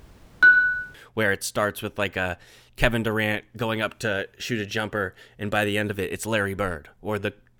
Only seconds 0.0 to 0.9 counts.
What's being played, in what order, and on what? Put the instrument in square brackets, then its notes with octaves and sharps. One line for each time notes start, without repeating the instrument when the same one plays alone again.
[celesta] F#6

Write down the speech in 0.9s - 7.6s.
where it starts with like a Kevin Durant going up to shoot a jumper, and by the end of it, it's Larry Bird, or the